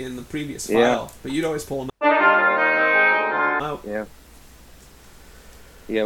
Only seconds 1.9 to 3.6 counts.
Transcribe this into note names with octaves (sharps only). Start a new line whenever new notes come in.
D4
D#4
G3 F4
D#2 F4
D#3 D#4
C4
G#3
D2
D3 F4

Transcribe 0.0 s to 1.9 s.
in the previous Yeah. file, but you'd always pull them